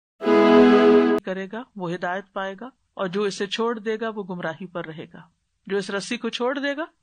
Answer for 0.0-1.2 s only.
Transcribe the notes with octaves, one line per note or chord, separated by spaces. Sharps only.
G#3 B3 E4 G#4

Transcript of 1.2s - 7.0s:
کرے گا، وہ ہدایت پائے گا، اور جو اسے چھوڑ دے گا، وہ گمراہی پر رہے گا۔ جو اس رسی کو چھوڑ دے گا،